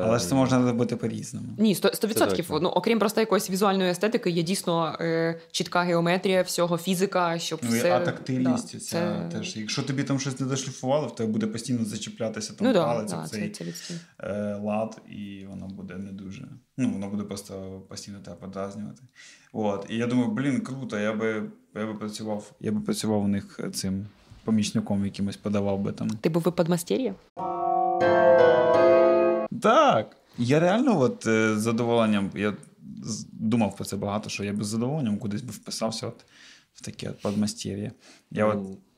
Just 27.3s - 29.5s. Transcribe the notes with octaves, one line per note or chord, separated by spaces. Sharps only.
F3 F#3 D6
G#2 F3 A3 E4
D#3 B4 B5
F3 C#4 G#4 A5